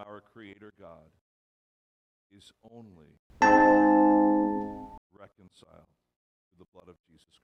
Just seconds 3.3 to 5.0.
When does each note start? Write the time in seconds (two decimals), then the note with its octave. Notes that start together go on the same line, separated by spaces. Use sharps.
3.42 G#2 C4 A5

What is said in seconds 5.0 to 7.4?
reconciled through the blood of Jesus